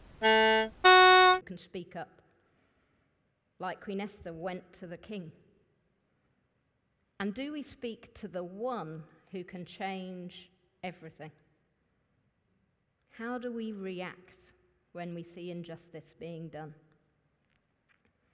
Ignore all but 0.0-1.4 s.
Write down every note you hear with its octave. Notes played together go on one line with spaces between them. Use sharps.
A3
F#4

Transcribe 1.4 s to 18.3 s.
can speak up. Like Queen Esther went to the king. And do we speak to the one who can change everything? How do we react when we see injustice being done?